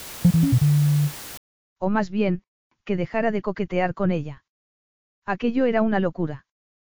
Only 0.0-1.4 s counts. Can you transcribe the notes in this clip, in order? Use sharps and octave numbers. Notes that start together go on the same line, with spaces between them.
F3
E3
C#4
B2
D3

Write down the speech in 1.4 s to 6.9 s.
O más bien, que dejara de coquetear con ella. Aquello era una locura.